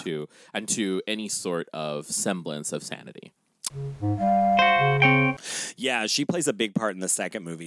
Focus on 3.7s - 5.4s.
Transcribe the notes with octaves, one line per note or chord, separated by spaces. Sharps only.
C#3
G#2
G3 F5
F#4 C5
C#3
C4 C#5 G5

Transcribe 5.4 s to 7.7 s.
Yeah, she plays a big part in the second movie.